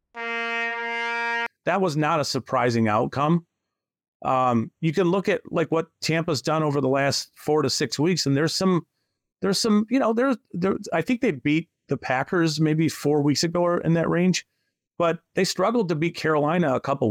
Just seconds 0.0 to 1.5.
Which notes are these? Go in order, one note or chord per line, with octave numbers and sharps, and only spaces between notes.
A#3
A#3